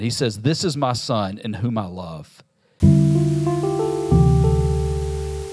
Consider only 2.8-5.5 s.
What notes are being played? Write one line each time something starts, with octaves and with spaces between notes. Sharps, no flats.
F2 D3 G3 E4
F4
F4
G4
A4
D2 C3 E3 B3 G4
A4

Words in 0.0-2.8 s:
He says, This is my Son in whom I love.